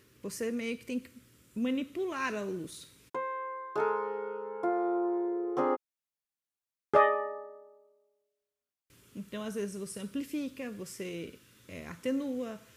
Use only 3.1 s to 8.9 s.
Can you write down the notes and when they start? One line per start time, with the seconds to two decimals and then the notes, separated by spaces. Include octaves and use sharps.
3.14 C5
3.75 G#3 A4 A#4
4.63 F4
5.57 C4 D4 G#4 A#4
6.94 G#4 D5 D#5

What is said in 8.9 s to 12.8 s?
Então, às vezes, você amplifica, você é, atenua,